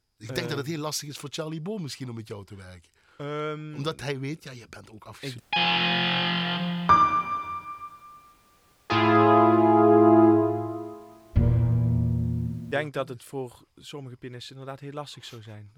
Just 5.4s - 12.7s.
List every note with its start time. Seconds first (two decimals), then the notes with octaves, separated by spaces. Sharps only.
5.53 F3 G#5
6.89 D6
8.90 A2 E4 F4 G#4
11.36 E2 A#2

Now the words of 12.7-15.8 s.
Ik denk dat het voor sommige pianisten inderdaad heel lastig zou zijn.